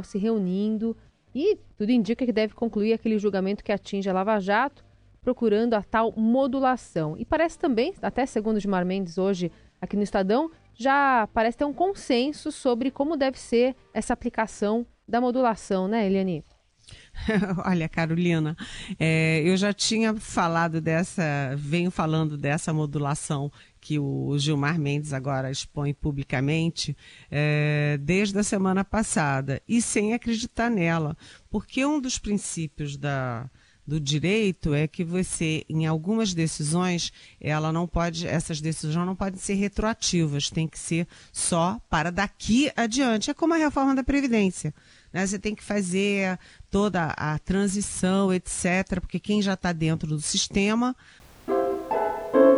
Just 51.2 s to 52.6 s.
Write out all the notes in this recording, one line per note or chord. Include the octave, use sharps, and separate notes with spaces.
E4 G4 C5 F5
G#4 B4 E5 A5
C#4 E4 A4 C5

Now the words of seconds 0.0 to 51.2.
se reunindo e tudo indica que deve concluir aquele julgamento que atinge a Lava Jato procurando a tal modulação. E parece também, até segundo Gilmar Mendes hoje aqui no Estadão, já parece ter um consenso sobre como deve ser essa aplicação da modulação, né, Eliane? Olha, Carolina, é, eu já tinha falado dessa, venho falando dessa modulação que o Gilmar Mendes agora expõe publicamente é, desde a semana passada e sem acreditar nela, porque um dos princípios da, do direito é que você, em algumas decisões, ela não pode, essas decisões não podem ser retroativas, tem que ser só para daqui adiante. É como a reforma da Previdência. Né? Você tem que fazer toda a transição, etc., porque quem já está dentro do sistema